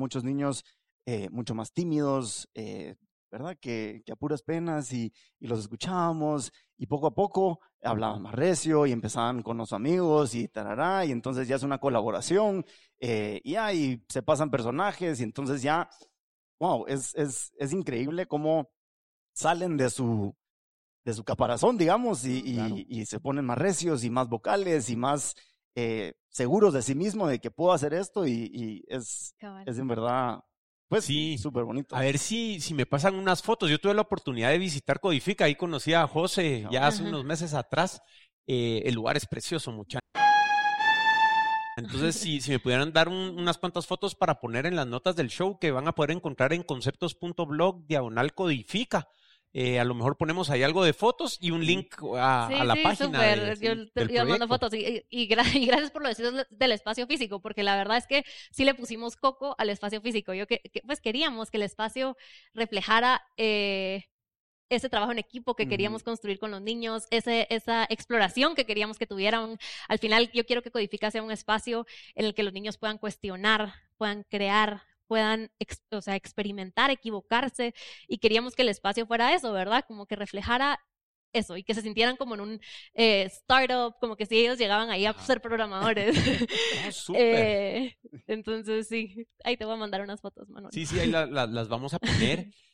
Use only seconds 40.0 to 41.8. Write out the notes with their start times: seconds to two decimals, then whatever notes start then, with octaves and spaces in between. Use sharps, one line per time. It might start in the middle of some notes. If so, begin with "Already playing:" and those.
40.15 G#5
40.79 A5